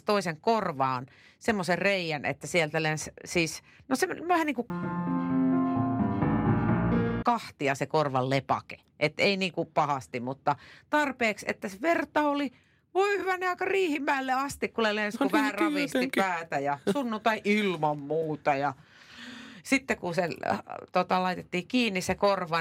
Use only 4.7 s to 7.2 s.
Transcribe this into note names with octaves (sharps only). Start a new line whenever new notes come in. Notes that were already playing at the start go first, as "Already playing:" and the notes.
Already playing: F3
F3
C4
C3
F4
A#2
G2
A1
A#2
A#1
A#3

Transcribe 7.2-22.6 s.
kahtia se korvan lepake. Että ei niin kuin pahasti, mutta tarpeeksi, että se verta oli voi hyvänä aika riihimäelle asti, kun lensi, kun No niin, vähän ravisti jotenkin. päätä ja sunnuntai ilman muuta ja sitten kun se äh, tota, laitettiin kiinni se korva,